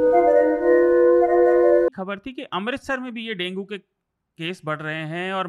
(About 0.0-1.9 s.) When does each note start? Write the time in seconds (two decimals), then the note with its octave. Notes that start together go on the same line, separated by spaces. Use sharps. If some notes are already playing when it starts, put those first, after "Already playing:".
Already playing: D#4 B4
0.11 F4 F5
0.27 D5
0.34 D#5
0.58 F4 B4 D#5
1.20 F5
1.28 F4 B4 D#5
1.45 D#5
1.62 D5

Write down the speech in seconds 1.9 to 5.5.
खबर थी कि अमृतसर में भी ये डेंगू के केस बढ़ रहे हैं और